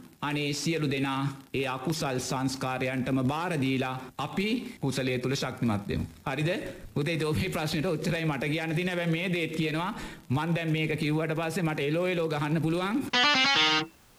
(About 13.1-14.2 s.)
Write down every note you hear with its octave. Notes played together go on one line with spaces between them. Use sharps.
B3
D4
C4
C#4
D#3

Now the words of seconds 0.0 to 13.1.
අනේ සියලු දෙනා ඒ අකුසල් සංස්කාරයන්ටම බාරදීලා අපි කුසලේ තුළ ශක්තිමත්යමු. හරිද? උදේ දෝපේ ප්‍රශ්නයට උච්චරයි මට කියන්න තින බැ මේ දේත් කියනවා මන්දැම් මේක කිව්වට පස්සේ මට එලෝයලෝ ගහන්න පුළුවන්.